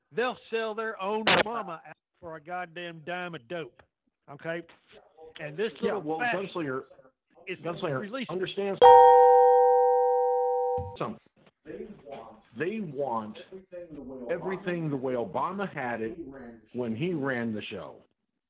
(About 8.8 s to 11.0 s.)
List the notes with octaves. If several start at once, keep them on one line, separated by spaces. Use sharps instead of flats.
B4 G5 A#5